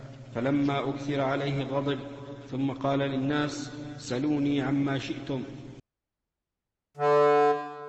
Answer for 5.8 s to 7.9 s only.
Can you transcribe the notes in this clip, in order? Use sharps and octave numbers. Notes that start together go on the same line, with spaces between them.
D3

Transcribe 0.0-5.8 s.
فلما أكثر عليه غضب ثم قال للناس سلوني عما شئتم.